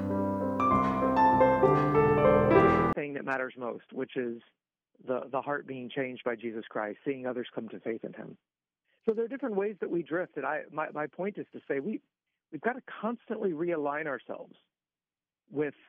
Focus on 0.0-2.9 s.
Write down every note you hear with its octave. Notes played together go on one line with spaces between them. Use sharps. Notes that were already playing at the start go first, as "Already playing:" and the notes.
Already playing: G2 C4
G3
C4
D6
C2 C6
C4
A5
C2
C5
D3 G4
E1 A4
D5
E1 C5
E4
E2 G4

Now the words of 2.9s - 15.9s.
thing that matters most, which is the the heart being changed by Jesus Christ, seeing others come to faith in Him. So there are different ways that we drift, and I my my point is to say we we've got to constantly realign ourselves with